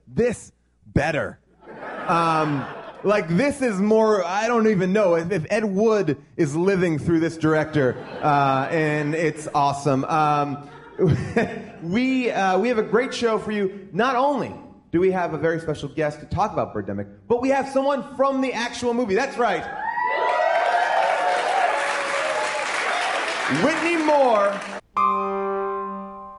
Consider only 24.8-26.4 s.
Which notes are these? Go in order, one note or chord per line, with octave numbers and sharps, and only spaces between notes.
G3 C6 D6 D#6